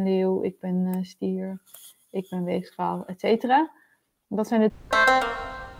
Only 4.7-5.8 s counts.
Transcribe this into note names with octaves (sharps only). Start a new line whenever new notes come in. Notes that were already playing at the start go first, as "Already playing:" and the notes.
A3 C5
C4
A#3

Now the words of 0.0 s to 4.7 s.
leeuw, ik ben uh, stier, ik ben weegschaal, et cetera. Dat zijn de